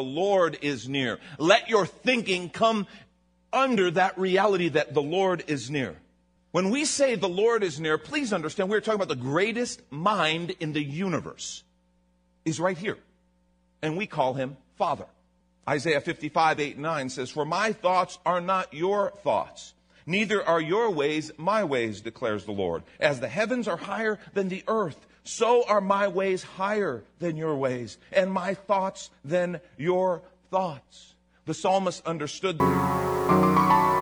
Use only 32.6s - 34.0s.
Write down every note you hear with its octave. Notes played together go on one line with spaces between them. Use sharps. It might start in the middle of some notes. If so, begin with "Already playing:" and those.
Already playing: F2 C#3 F#3 B5 C#6
F#2 D#3 F#3 C6 D6
C6 D6
B5 C#6
A5 B5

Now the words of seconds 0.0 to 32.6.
Lord is near. Let your thinking come under that reality that the Lord is near. When we say the Lord is near, please understand we're talking about the greatest mind in the universe. Is right here. And we call him Father. Isaiah 55, 8, 9 says, For my thoughts are not your thoughts Neither are your ways my ways, declares the Lord. As the heavens are higher than the earth, so are my ways higher than your ways, and my thoughts than your thoughts. The psalmist understood